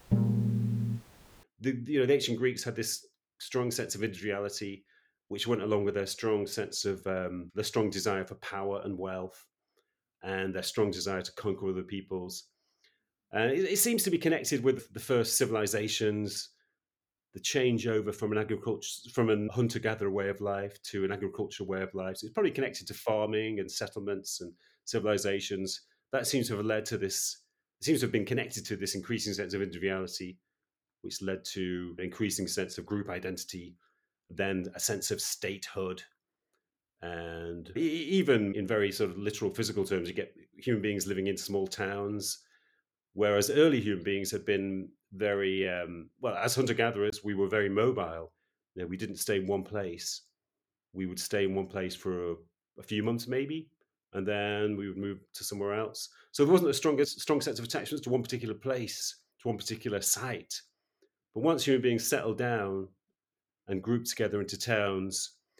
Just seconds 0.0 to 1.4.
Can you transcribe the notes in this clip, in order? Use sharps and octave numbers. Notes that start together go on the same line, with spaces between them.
A#2 G3 G#3